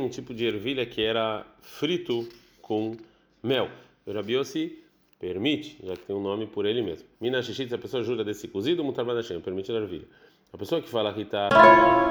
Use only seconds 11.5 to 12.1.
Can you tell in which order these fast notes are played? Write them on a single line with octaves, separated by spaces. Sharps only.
C#4 E4 F4 C#5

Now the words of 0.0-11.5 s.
um tipo de ervilha que era frito com mel. O Rabiossi permite, já que tem um nome por ele mesmo. Mina shishit, se a pessoa jura desse cozido, mutar badashem, permite a ervilha. A pessoa que fala rita